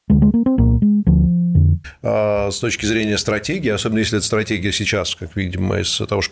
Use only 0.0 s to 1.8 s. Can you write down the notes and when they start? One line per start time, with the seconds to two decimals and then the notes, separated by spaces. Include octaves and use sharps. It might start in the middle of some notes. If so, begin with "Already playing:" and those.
0.10 D2 D3 G#3
0.22 G#3
0.34 A#3
0.46 C4
0.58 C2 A#2 A#3
0.82 G#3
1.07 D2 D3 F3
1.55 F2 D3